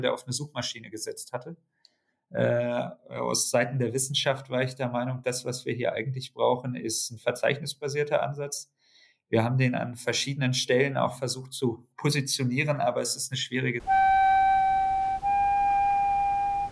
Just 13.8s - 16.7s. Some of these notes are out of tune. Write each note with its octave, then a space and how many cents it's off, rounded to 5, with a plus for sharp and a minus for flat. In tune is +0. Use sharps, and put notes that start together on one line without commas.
G5 -25
G5 +40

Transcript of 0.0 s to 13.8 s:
der auf eine Suchmaschine gesetzt hatte. Äh, aus Seiten der Wissenschaft war ich der Meinung, das, was wir hier eigentlich brauchen, ist ein verzeichnisbasierter Ansatz. Wir haben den an verschiedenen Stellen auch versucht zu positionieren, aber es ist eine schwierige